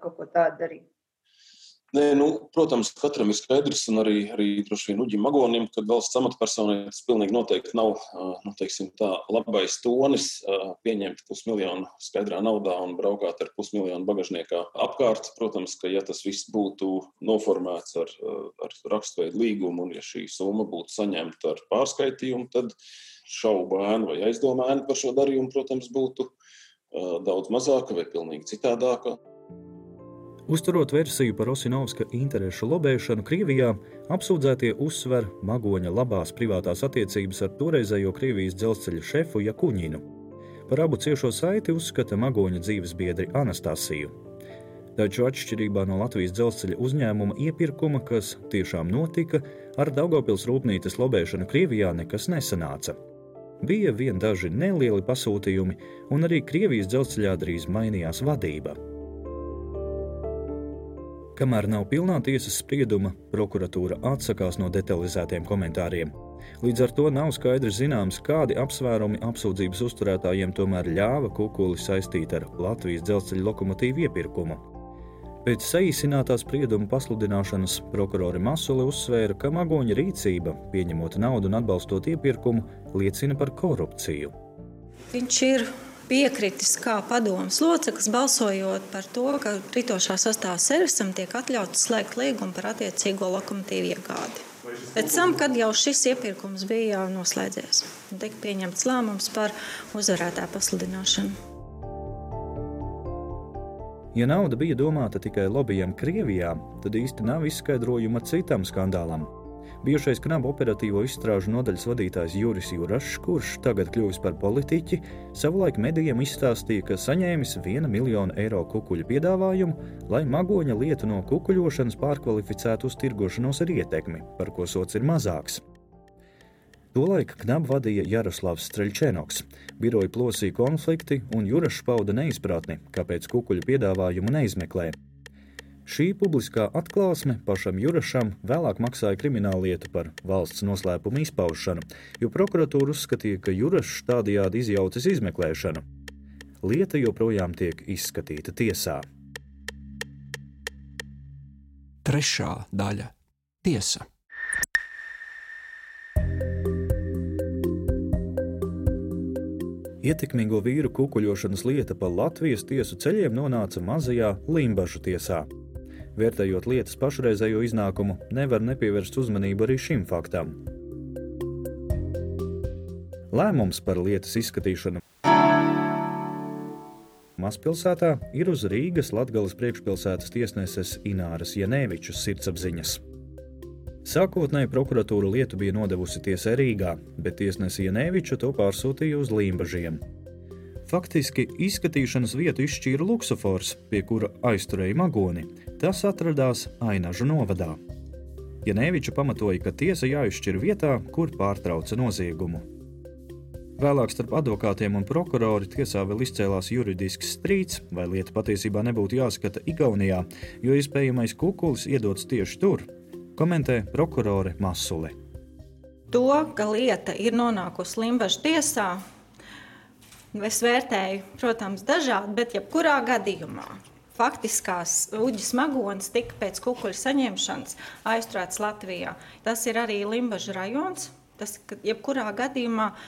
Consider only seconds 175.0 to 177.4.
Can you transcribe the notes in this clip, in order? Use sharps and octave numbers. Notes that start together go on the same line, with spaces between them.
D3 F#3 A3 E4